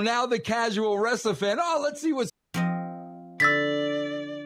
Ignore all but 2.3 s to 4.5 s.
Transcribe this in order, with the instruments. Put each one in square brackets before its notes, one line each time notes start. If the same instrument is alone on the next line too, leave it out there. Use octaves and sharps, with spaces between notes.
[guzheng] F3 C4 D#5
[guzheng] D3 [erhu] D5 [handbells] E6 A6 B6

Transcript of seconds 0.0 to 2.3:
now the casual wrestler fan, oh, let's see what's